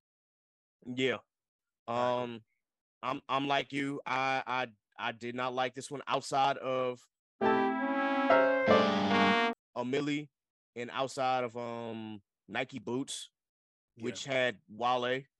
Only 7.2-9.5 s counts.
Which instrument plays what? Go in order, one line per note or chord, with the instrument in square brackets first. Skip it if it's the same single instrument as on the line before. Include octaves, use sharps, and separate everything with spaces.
[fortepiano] A3 A5 [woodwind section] C4 E4 [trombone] G4
[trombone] C#4
[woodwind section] C5 [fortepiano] E5 A#5 F6
[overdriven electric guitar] G2 G#3 [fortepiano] A3 D5
[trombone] A#3 [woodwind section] B3 D4 F#4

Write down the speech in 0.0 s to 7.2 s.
Yeah. Um I'm I'm like you. I I I did not like this one outside of